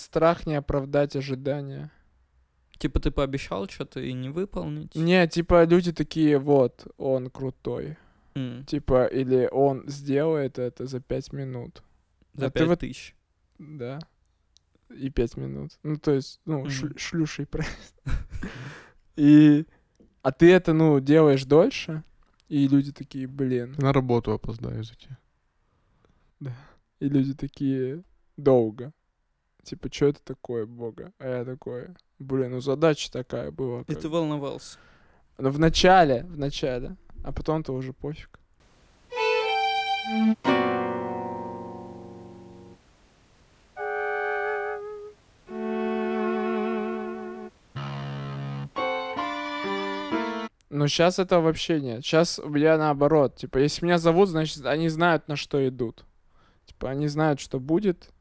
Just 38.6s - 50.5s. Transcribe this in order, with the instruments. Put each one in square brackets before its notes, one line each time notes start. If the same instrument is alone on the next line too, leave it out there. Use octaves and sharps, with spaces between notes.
[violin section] A4 B4
G5
[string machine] A3
[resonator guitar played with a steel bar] F#2 A#2 B3 C4 F#4 D5
[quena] G#4 [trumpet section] D5 F#5 G5
[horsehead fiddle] A3 F#4
[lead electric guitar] C#2
[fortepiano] C4 C#6 [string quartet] A4 C5 F#5
[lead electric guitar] D4 [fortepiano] F5 C6 [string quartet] B5 D6 A6
[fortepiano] G3
[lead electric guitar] A3 [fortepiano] A#3 E4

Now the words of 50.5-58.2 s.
Но сейчас этого вообще нет. Сейчас я наоборот. Типа, если меня зовут, значит, они знают, на что идут. Типа, они знают, что будет,